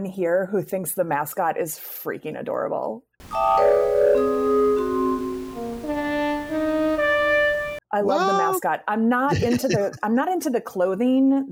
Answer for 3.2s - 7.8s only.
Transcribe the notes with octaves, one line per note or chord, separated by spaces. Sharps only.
E5 G5 A5 D6 D#6
G#4 B4 C#5 D5
C4 G#4 D#6
C4 F#4 C6
A#3
D4
D#4
D5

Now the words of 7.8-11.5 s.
I love the mascot. I'm not into the I'm not into the clothing,